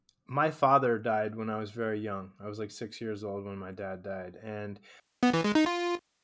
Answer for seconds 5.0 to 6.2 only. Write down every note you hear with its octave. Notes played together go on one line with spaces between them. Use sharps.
B3
E3
G#3
D#4
F4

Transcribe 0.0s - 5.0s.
my father died when I was very young. I was like six years old when my dad died, and